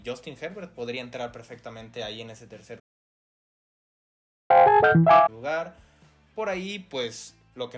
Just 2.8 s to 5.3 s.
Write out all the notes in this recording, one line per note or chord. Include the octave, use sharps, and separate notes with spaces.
C5 F5 G5 G#5
G#4 G#5 A5
A4 D#5 F#5 F6 G6
E3
E5 F5 G#5 D6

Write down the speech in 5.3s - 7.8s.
lugar. Por ahí pues lo que